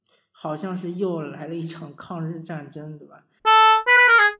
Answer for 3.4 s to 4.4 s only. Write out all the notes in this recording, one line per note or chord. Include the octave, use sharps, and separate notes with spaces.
A4
B4
B4
A#4
G#4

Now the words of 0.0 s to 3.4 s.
好像是又来了一场抗日战争，对吧？